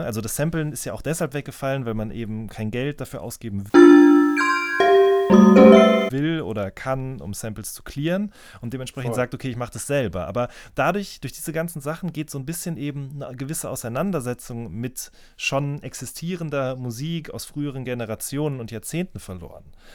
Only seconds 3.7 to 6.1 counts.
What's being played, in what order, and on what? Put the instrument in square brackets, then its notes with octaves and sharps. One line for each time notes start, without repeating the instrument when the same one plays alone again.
[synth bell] D4 F4 E6 A6
C6 F6 G6 G#6 D7
G4 F5
G3 A3 F#4 D#6
A3 C#4 G4 B4 C5
E5 E6 C7